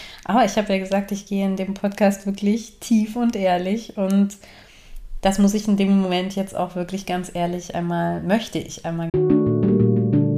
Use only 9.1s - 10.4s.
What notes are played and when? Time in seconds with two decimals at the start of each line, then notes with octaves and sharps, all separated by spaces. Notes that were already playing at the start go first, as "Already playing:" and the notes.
9.14 D#3 F#4
9.30 A3 D4
9.46 A#2
9.63 G3
9.68 A#3
9.80 A#2
9.96 A3
10.13 D3 D4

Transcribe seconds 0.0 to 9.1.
Aber ich habe ja gesagt, ich gehe in dem Podcast wirklich tief und ehrlich und das muss ich in dem Moment jetzt auch wirklich ganz ehrlich einmal, möchte ich einmal